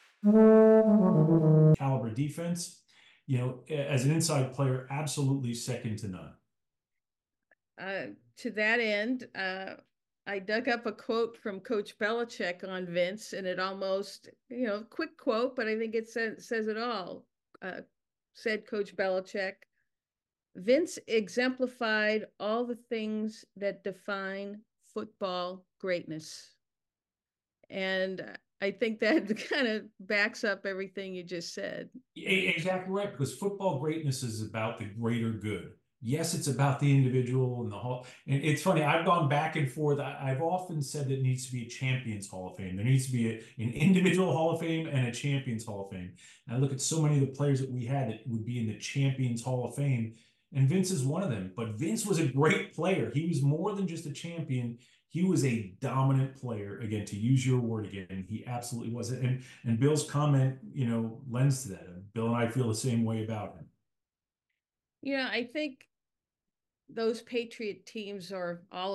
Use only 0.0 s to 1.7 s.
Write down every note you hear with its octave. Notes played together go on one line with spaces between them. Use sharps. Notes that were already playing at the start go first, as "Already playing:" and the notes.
G#3
A3
G#3
F#3
D#3
E3
D#3